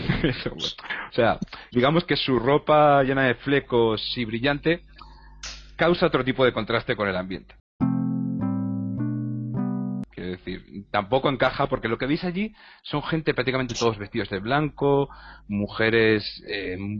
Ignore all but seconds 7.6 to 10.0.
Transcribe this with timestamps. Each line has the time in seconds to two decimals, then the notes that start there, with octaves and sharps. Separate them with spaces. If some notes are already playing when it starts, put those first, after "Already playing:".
7.81 C3 F3 A3 C4
8.39 A2 G3 C4
8.97 B2 A3 D4
9.54 C3 G3 B3